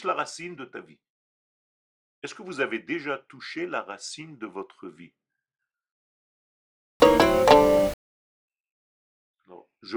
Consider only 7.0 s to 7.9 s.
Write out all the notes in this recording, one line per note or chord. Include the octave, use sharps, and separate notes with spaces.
E3 A#3 D#4 B4 C#5
F#3 C4 E4
D3 E3 G3 D4